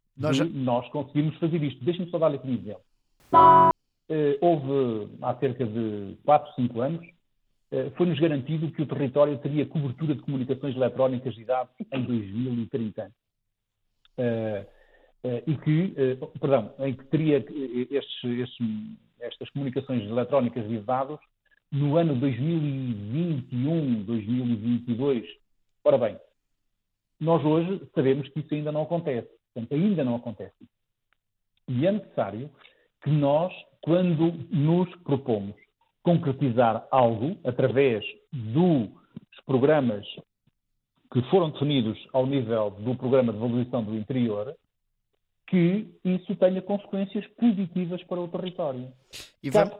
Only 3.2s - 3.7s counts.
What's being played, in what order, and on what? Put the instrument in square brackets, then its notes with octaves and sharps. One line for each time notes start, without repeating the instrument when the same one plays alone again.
[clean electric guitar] F#2 C#3 F#3 E4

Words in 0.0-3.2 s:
nós, já... nós conseguirmos fazer isto. Deixem-me só dar-lhe aqui um exemplo.